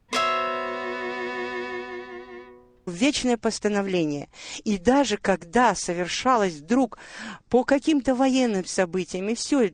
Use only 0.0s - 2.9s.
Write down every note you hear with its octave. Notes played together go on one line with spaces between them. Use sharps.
B3 F#4 C5 C#5 E5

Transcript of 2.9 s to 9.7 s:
вечное постановление. И даже когда совершалось вдруг по каким-то военным событиям, и все,